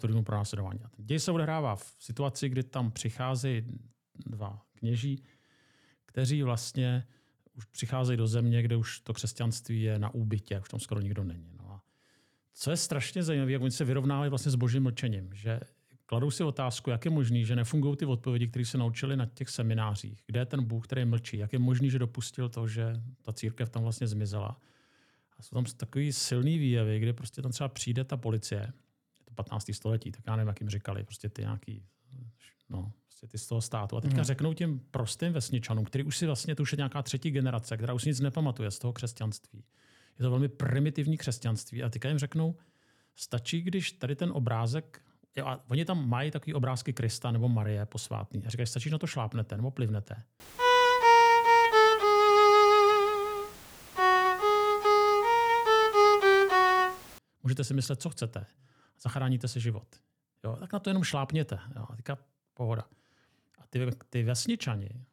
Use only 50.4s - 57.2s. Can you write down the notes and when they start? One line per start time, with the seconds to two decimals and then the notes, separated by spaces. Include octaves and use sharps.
50.61 B4
51.03 A#4
51.45 A#4
51.73 A4
52.01 G#4
53.98 F#4
54.40 G#4
54.82 G#4
55.24 A#4
55.66 A4
55.94 G#4
56.22 G4
56.51 F#4